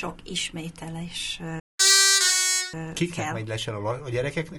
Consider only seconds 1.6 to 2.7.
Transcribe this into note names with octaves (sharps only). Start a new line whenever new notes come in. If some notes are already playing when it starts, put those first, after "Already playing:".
G4
F#4